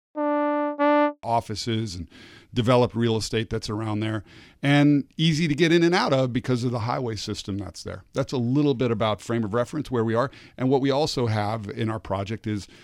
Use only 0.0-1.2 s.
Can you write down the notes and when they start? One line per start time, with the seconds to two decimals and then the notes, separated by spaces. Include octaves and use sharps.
0.17 D4
0.79 D4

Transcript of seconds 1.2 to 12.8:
offices and developed real estate that's around there and easy to get in and out of because of the highway system that's there. That's a little bit about frame of reference where we are. And what we also have in our project is